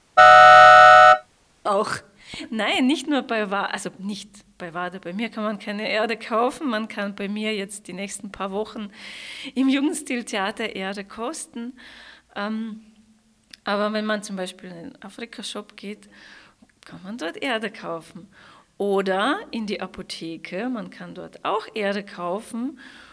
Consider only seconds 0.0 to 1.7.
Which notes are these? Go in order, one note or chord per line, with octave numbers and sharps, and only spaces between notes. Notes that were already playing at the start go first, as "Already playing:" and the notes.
D#5 F#5 E6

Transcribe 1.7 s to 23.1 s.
auch. Nein, nicht nur bei WADA, also nicht bei WADA. Bei mir kann man keine Erde kaufen. Man kann bei mir jetzt die nächsten paar Wochen im Jugendstiltheater Erde kosten. Ähm, aber wenn man zum Beispiel in den Afrika-Shop geht, kann man dort Erde kaufen. Oder in die Apotheke, man kann dort auch Erde kaufen